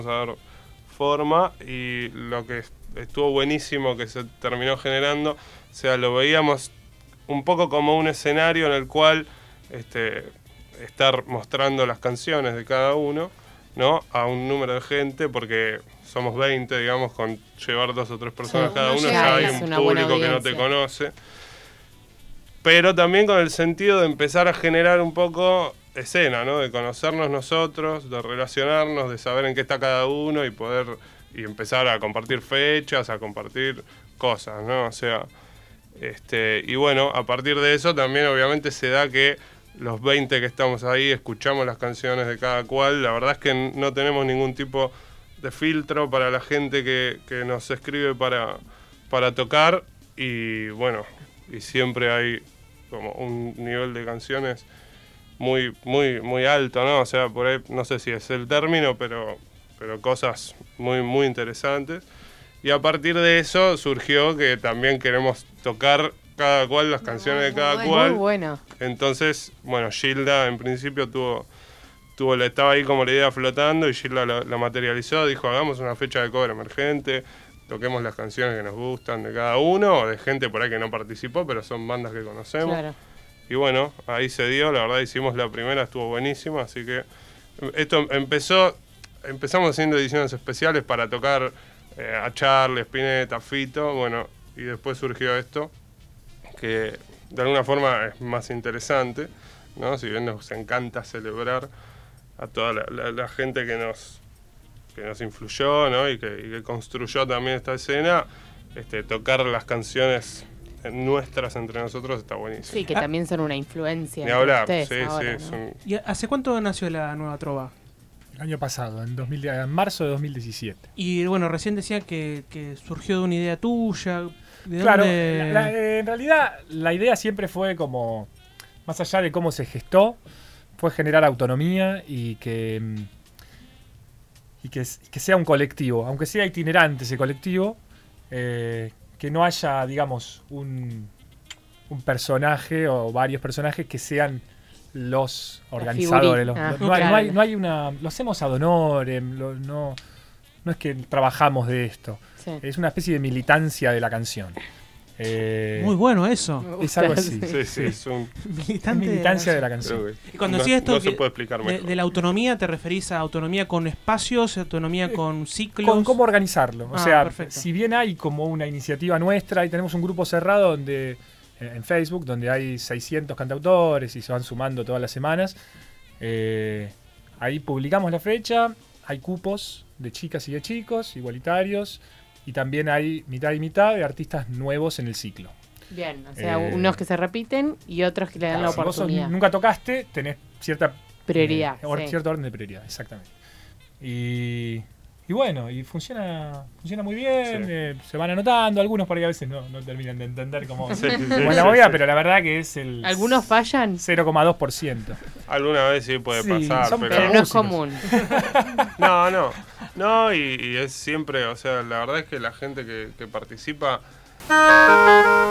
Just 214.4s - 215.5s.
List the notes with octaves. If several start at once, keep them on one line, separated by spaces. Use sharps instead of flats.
D#4 D#5
C#5
G#3 A#4
G#4
G#3 A#4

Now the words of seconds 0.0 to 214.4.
a dar forma y lo que estuvo buenísimo que se terminó generando, o sea, lo veíamos un poco como un escenario en el cual este, estar mostrando las canciones de cada uno, ¿no? A un número de gente, porque somos 20, digamos, con llevar dos o tres personas Sí, cada uno ya hay un público que no te conoce. Pero también con el sentido de empezar a generar un poco escena, ¿no? De conocernos nosotros, de relacionarnos, de saber en qué está cada uno y poder y empezar a compartir fechas, a compartir cosas, ¿no? O sea, este, y bueno, a partir de eso también obviamente se da que los 20 que estamos ahí escuchamos las canciones de cada cual. La verdad es que no tenemos ningún tipo de filtro para la gente que, que nos escribe para, para tocar y bueno, y siempre hay como un nivel de canciones muy, muy, muy alto, ¿no? O sea, por ahí, no sé si es el término, pero, pero cosas muy, muy interesantes. Y a partir de eso surgió que también queremos tocar cada cual las canciones de cada cual. Muy bueno. Entonces, bueno, Gilda en principio tuvo, tuvo la- estaba ahí como la idea flotando y Gilda lo, lo materializó, dijo hagamos una fecha de cover emergente, toquemos las canciones que nos gustan de cada uno, o de gente por ahí que no participó, pero son bandas que conocemos. Claro. Y bueno, ahí se dio, la verdad hicimos la primera, estuvo buenísima, así que esto empezó, empezamos haciendo ediciones especiales para tocar eh, a Charlie, Spinetta, Fito, bueno, y después surgió esto, que de alguna forma es más interesante, ¿no? Si bien nos encanta celebrar a toda la, la- la gente que nos, que nos influyó, ¿no? Y que, y que construyó también esta escena, este, tocar las canciones nuestras entre nosotros está buenísimo. Sí, que Ah. también son una influencia. Ni hablar, ustedes sí, ahora, sí, es ¿no? un- ¿Y hace cuánto nació la nueva trova? El año pasado, en, 2000 en marzo de 2017. Y bueno, recién decía que, que surgió de una idea tuya. ¿De Claro, dónde- la- la- eh, en realidad la idea siempre fue como, más allá de cómo se gestó, fue generar autonomía y que, y que, sea un colectivo, aunque sea itinerante ese colectivo, eh, que no haya, digamos, un, un personaje o varios personajes que sean los organizadores. los- no Ah, no hay- claro. no hay una... Lo hacemos ad honorem, lo- no, no es que trabajamos de esto. Sí. Es una especie de militancia de la canción. Eh, Muy bueno eso. Es algo así. Sí, sí, es un. Militante Es de militancia de la canción. Y cuando no, decís esto no se puede explicar De, mejor. de la autonomía te referís a autonomía con espacios, autonomía con ciclos. Con cómo organizarlo. O Ah, sea, perfecto. si bien hay como una iniciativa nuestra y tenemos un grupo cerrado donde eh, en Facebook donde hay 600 cantautores y se van sumando todas las semanas, eh, ahí publicamos la fecha, hay cupos de chicas y de chicos igualitarios y también hay mitad y mitad de artistas nuevos en el ciclo. Bien, o sea, Eh, unos que se repiten y otros que le dan la si vos oportunidad. nunca tocaste, tenés cierta Prioridad. Eh, or- sí. Cierto orden de prioridad, exactamente. Y, y bueno, y funciona funciona muy bien, Sí. eh, se van anotando, algunos por ahí a veces no, no terminan de entender cómo, Sí, sí, cómo es la movida, sí. pero la verdad que es el Algunos fallan, 0,2%. Alguna vez sí puede Sí, pasar, son pero. pero no es común. No, no. No, y, y es siempre, o sea, la verdad es que la gente que, que participa